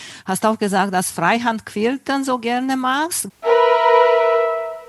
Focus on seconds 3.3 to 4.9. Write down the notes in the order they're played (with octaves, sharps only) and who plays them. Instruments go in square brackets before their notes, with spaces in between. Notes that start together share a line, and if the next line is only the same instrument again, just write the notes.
[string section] A#4 B4 [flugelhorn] E5